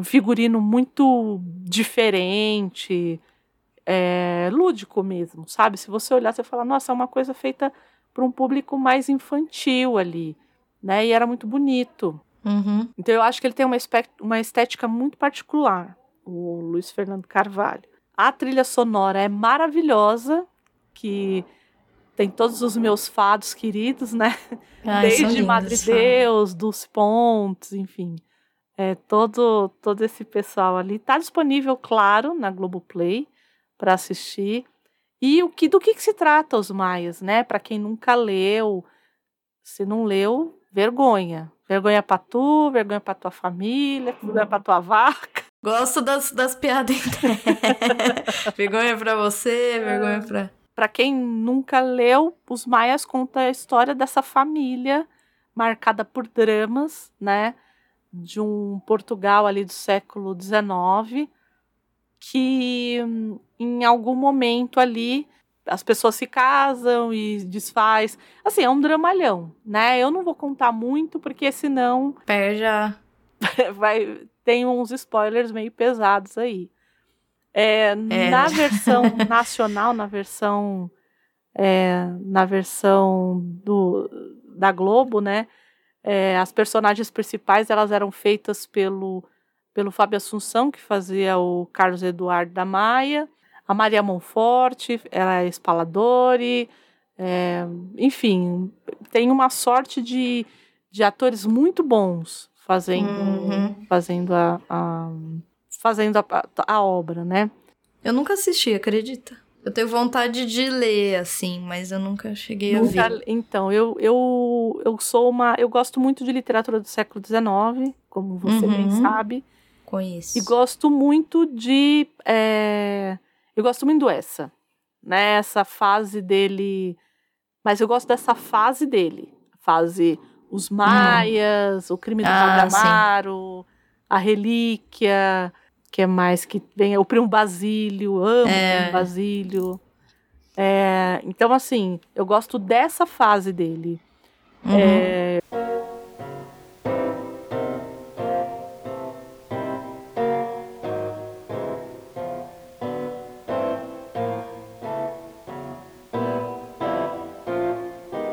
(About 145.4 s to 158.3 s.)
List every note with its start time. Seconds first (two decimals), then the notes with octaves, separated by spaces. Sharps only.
145.52 F#3 A#3 C#4 F#4 A#4
146.19 E2 C#3 F#3
146.85 G2 E3 G3 C4 D#4
147.51 E2 C3 D#3
148.17 F2 C3 F3 A#3
148.84 C3 E3 A3
149.51 C3 D#3 G3 C4 E4
150.16 C#3 F#3 A#3
150.83 G#2 D#3 F#3
151.49 D2 C3 E3 G#3
152.16 E2 C#3 F3
152.81 D3 F#3 B3
153.48 G2 E3 A3 C4
154.15 A2 F3 A#3
154.82 E2 C#3 E3 A3
155.47 E2 C#3 F#3
156.13 A#2 G3 B3 E4
156.80 F2 D3 G3 B3 E4
157.47 A#2 F3 A3 C#4 F4
158.12 D#3 G#3 B3 D#4 G4